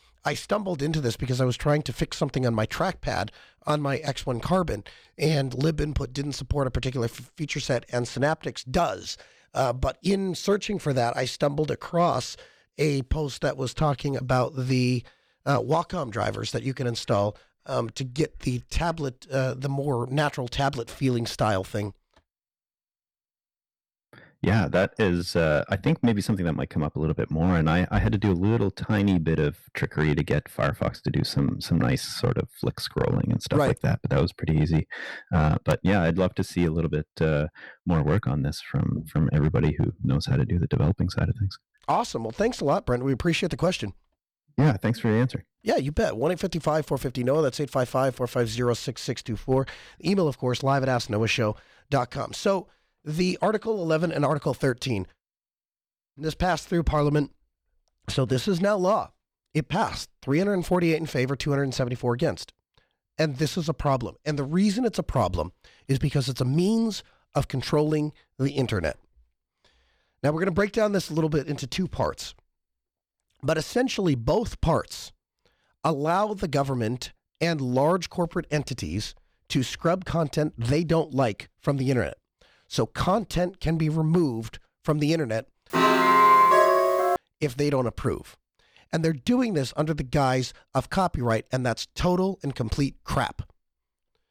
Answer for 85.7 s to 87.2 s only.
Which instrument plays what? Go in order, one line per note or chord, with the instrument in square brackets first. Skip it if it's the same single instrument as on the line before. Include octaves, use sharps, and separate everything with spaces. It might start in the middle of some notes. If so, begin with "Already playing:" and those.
[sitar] C3 F3 G#3 [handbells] C4 F#4
[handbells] C7
[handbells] F#4 D#5 E5 [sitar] C#5
[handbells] F#4 F5 E6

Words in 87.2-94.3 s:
if they don't approve. And they're doing this under the guise of copyright, and that's total and complete crap.